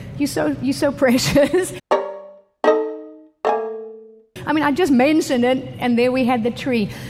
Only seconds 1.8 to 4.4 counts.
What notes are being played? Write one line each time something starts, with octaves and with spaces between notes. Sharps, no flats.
G3 A#4 C#5
D#4 A4 D#5
A3 A#3 G#5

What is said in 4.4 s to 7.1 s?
I mean, I just mentioned it, and there we had the tree.